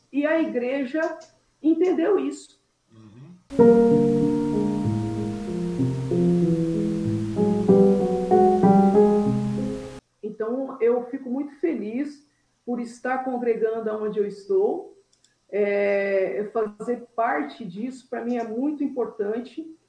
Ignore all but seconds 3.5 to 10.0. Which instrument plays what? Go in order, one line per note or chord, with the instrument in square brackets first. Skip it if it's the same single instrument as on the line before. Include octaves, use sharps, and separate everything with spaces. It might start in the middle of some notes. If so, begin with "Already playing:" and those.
Already playing: [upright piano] C#4
G3 A#3 A#4
D3
D3
G#3
A2
G#3
F3
C3
F3
E3
G#3
A2
F#3 G#3 G#4
G3 B3 G4
F#3 F#4
G#3 F#4
G3 G#3 G4
G#3 G#4
C3
C4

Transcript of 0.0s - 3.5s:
E a igreja entendeu isso. Uhum.